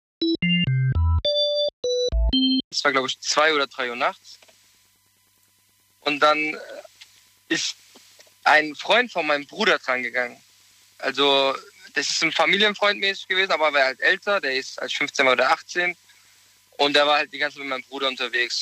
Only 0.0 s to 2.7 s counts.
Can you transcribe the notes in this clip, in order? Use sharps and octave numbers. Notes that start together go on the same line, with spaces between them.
E4
F3
C3
E2
D5
B4
A1
C4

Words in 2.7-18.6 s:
Es war, glaube ich, zwei oder drei Uhr nachts. Und dann äh, ist ein Freund von meinem Bruder dran gegangen. Also, das ist ein Familienfreund mäßig gewesen, aber er war halt älter. Der ist als 15 war oder 18. Und der war halt die ganze Zeit mit meinem Bruder unterwegs.